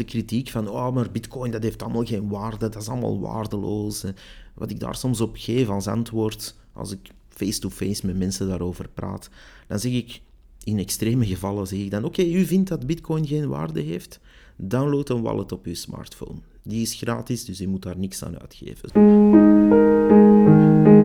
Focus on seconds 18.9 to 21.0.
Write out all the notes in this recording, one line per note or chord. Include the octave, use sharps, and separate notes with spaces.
G#3
D#4
A#4
G#3
D#3
G#3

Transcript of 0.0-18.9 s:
kritiek van oh, maar bitcoin dat heeft allemaal geen waarde, dat is allemaal waardeloos, wat ik daar soms op geef als antwoord, als ik face-to-face met mensen daarover praat, dan zeg ik, in extreme gevallen zeg ik dan, oké, u vindt dat bitcoin geen waarde heeft? Download een wallet op uw smartphone. Die is gratis, dus je moet daar niks aan uitgeven.